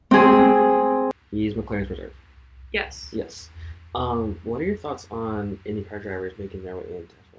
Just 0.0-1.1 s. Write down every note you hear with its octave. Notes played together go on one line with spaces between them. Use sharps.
C4 G#4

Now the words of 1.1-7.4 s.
He's McLaren's reserve. Yes. Yes. Um, what are your thoughts on IndyCar drivers making their way into